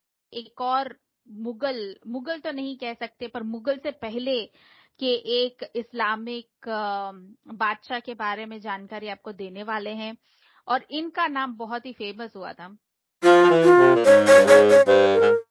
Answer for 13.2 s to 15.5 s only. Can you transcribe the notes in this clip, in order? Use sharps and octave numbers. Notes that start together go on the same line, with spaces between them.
F3 F4
F3
E3
F4
C3
A#2
G#2 C#5
C#5
G2
G#2 C#5
C#5
G2 C5
A#4
G#2